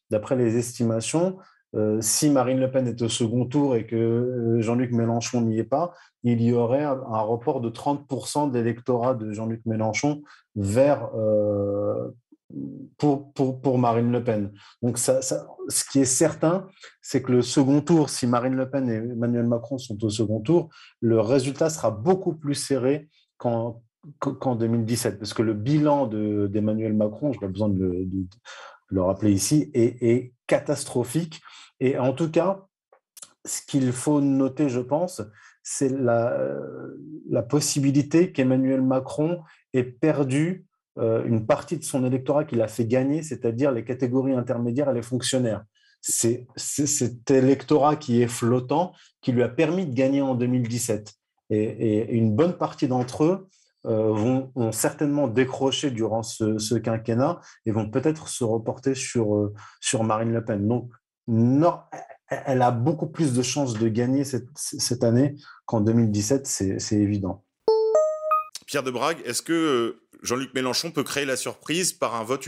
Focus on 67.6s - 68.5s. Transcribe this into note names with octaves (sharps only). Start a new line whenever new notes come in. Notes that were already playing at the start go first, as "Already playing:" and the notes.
A4
D#5
D#6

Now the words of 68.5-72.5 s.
Pierre de Brague, est-ce que euh, Jean-Luc Mélenchon peut créer la surprise par un vote